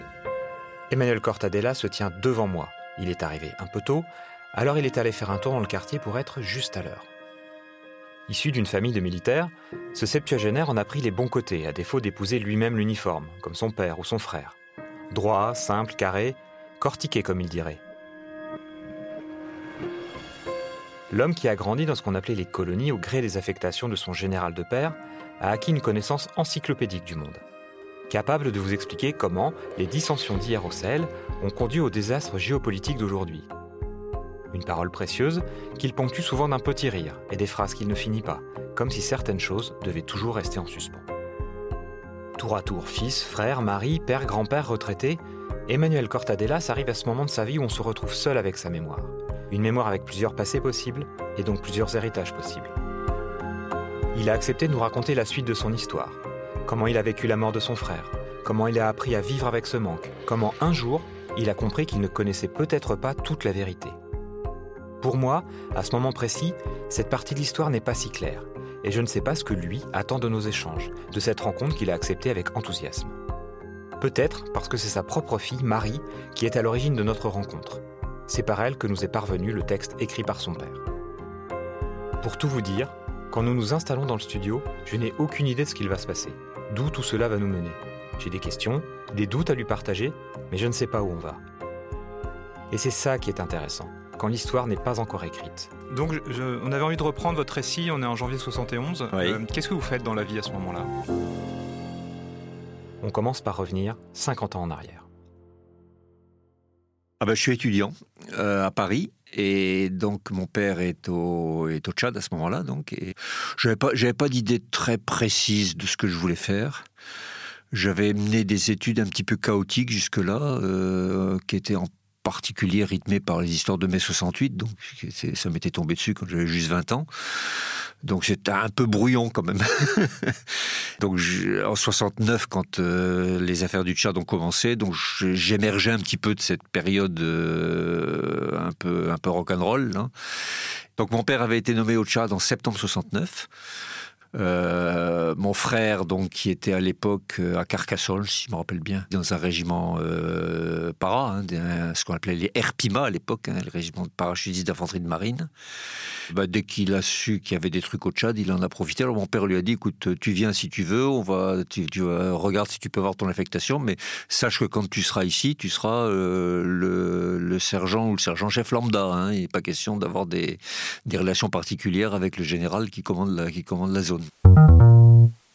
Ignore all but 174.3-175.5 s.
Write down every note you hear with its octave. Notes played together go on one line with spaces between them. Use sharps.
F#2
D#3
E2
A#2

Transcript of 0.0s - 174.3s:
Emmanuel Cortadella se tient devant moi. Il est arrivé un peu tôt, alors il est allé faire un tour dans le quartier pour être juste à l'heure. Issu d'une famille de militaires, ce septuagénaire en a pris les bons côtés, à défaut d'épouser lui-même l'uniforme, comme son père ou son frère. Droit, simple, carré, cortiqué comme il dirait. L'homme qui a grandi dans ce qu'on appelait les colonies au gré des affectations de son général de père a acquis une connaissance encyclopédique du monde capable de vous expliquer comment les dissensions d'hier au Sahel ont conduit au désastre géopolitique d'aujourd'hui. Une parole précieuse qu'il ponctue souvent d'un petit rire et des phrases qu'il ne finit pas, comme si certaines choses devaient toujours rester en suspens. Tour à tour fils, frère, mari, père, grand-père retraité, Emmanuel Cortadelas arrive à ce moment de sa vie où on se retrouve seul avec sa mémoire. Une mémoire avec plusieurs passés possibles et donc plusieurs héritages possibles. Il a accepté de nous raconter la suite de son histoire, comment il a vécu la mort de son frère, comment il a appris à vivre avec ce manque, comment un jour, il a compris qu'il ne connaissait peut-être pas toute la vérité. Pour moi, à ce moment précis, cette partie de l'histoire n'est pas si claire, et je ne sais pas ce que lui attend de nos échanges, de cette rencontre qu'il a acceptée avec enthousiasme. Peut-être parce que c'est sa propre fille, Marie, qui est à l'origine de notre rencontre. C'est par elle que nous est parvenu le texte écrit par son père. Pour tout vous dire, quand nous nous installons dans le studio, je n'ai aucune idée de ce qu'il va se passer, d'où tout cela va nous mener. J'ai des questions, des doutes à lui partager, mais je ne sais pas où on va. Et c'est ça qui est intéressant, quand l'histoire n'est pas encore écrite. Donc, je- on avait envie de reprendre votre récit. On est en janvier 71. Oui. Euh, Qu'est-ce que vous faites dans la vie à ce moment-là? On commence par revenir 50 ans en arrière. Ah ben, je suis étudiant euh, à Paris et donc mon père est au, est au Tchad à ce moment-là. Donc, j'avais pas, j'avais pas d'idée très précise de ce que je voulais faire. J'avais mené des études un petit peu chaotiques jusque-là, euh, qui étaient en particulier rythmées par les histoires de mai 68. Donc, ça m'était tombé dessus quand j'avais juste 20 ans. Donc, c'était un peu brouillon quand même. donc, je- en 69, quand euh, les affaires du Tchad ont commencé, donc j'émergeais un petit peu de cette période euh, un peu un peu rock'n'roll. hein. Donc, mon père avait été nommé au Tchad en septembre 69. Euh, mon frère, donc, qui était à l'époque euh, à Carcassonne, si je me rappelle bien, dans un régiment euh, para, hein, des- ce qu'on appelait les RPIMA à l'époque, hein, le régiment de parachutistes d'infanterie de marine. Bah, dès qu'il a su qu'il y avait des trucs au Tchad, il en a profité. Alors mon père lui a dit, écoute, tu viens si tu veux, on va, tu, tu regarde si tu peux avoir ton affectation, mais sache que quand tu seras ici, tu seras euh, le, sergent ou le sergent-chef lambda. Hein, il n'est pas question d'avoir des, relations particulières avec le général qui commande la zone.